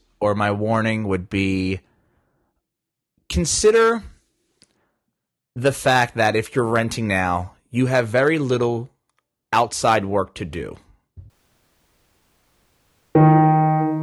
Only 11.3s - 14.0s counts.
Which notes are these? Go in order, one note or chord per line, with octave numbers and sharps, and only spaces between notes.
D#3